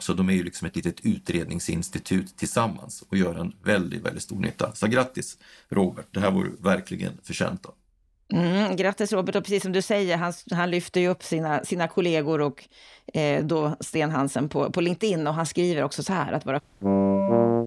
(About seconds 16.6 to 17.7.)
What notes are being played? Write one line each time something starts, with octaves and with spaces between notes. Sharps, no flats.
G2 G3
A#2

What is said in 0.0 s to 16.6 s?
Så de är ju liksom ett litet utredningsinstitut tillsammans och gör en väldigt, väldigt stor nytta. Så grattis Robert, det här var du verkligen förtjänt av. Mm, grattis Robert, och precis som du säger, han, han lyfter ju upp sina, sina kollegor och eh, då Sten Hansen på, på LinkedIn och han skriver också så här att vara